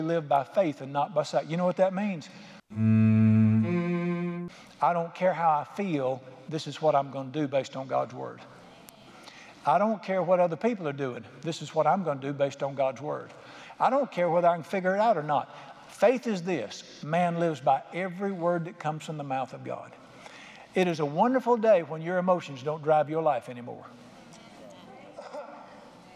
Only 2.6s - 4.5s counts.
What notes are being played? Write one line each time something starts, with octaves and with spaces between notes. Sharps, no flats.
A2
F3